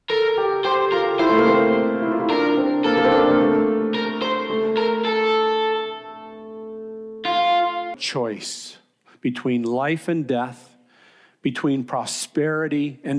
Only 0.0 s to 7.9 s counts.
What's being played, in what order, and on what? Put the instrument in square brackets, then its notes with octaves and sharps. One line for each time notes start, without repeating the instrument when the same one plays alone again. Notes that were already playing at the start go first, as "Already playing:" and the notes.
[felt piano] A4 [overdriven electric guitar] A#4
[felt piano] G4
[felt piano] G4 [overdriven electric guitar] C5
[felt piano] F4 [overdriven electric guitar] A#4
[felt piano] E4 [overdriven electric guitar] C5
[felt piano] A3
A#3
C4
E4
F4
E4
[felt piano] D4 [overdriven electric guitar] A#4
[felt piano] C4
[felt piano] A#3 [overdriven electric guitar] A4
[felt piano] A#3
C4
D4
A#3
A3
[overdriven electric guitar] A#4
C5
[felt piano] A3
[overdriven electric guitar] A#4
A4
F4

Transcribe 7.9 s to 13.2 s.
choice between life and death, between prosperity and